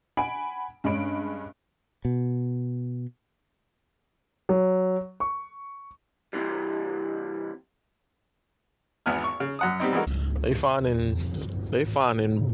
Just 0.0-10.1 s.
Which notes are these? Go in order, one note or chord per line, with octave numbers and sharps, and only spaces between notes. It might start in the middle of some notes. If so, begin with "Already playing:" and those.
F#5 G#5 B5 D7
G2 G#3 C#4 D4 B5 D7
B2
F#3
C#6
C3 E3 G3
G#1 E2 B3 G#5 F6
C#6
C#3
F#2 F#5 D#6
G3 B3 C4 D#4
E3 G3 G#3 D#4 F#4 A#4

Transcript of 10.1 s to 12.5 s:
they finding they finding